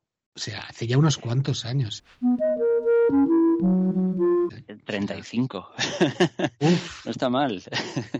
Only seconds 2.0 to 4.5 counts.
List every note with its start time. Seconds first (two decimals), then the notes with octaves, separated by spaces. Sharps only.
2.23 B3
2.40 D#5
2.58 A#4
2.84 A#4
3.11 C#4
3.27 E4
3.61 F#3
3.93 F#3
4.18 F4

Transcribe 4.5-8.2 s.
¿eh? 35. Uf. No está mal.